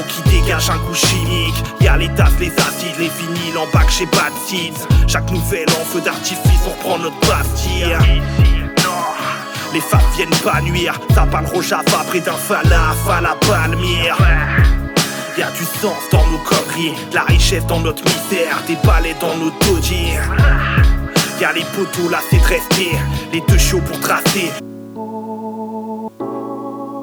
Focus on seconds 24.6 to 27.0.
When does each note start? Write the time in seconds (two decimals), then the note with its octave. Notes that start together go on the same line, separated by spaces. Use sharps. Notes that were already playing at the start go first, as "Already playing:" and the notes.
Already playing: A2 F#3 C#4
24.96 A3
26.20 B2 A3 C#4 E4 G4